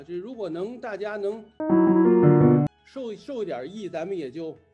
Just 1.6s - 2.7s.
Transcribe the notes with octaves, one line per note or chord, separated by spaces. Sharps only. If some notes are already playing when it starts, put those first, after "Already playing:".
Already playing: D#4
F#3 E4
F#3
E4
A#3 F4
D3
B2 F4